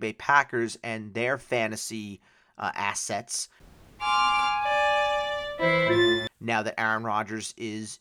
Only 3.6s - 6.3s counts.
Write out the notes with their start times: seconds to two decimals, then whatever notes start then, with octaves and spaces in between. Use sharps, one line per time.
4.01 G#5 C6 D6 F6
4.64 D5
5.60 E3 E4 C5
5.89 A2 F4 A6